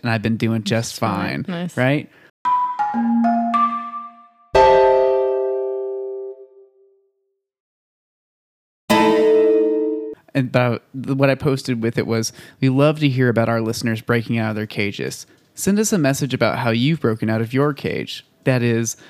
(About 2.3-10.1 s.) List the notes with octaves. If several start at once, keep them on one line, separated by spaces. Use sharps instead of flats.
B5
G#5
A#3
F5
D6
G4 C5 D#5 E5 A5
D#4 E4 A4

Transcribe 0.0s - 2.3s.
and I've been doing just fine." Nice. Right?